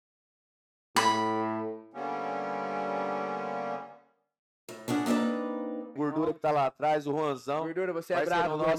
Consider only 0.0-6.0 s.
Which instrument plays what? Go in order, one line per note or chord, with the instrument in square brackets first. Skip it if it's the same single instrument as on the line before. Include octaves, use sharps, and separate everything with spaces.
[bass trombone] A2 [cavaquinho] B5
[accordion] D3 G3 A#3 B3 C#4
[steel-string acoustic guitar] A2
C#4 D4 G#4 F#5
A#3 C4 D4 D#4 B4